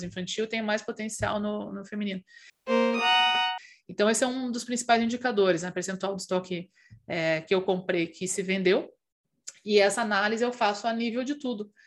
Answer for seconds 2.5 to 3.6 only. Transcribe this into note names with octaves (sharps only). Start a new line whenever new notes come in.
A#3 A#4 C5
F#5 A#5 D#6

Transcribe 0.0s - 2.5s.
infantil, tenha mais potencial no, no feminino.